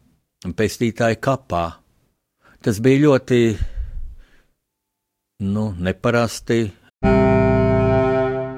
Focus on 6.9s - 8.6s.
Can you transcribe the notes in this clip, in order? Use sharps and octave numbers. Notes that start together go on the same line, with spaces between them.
A1 C3 G3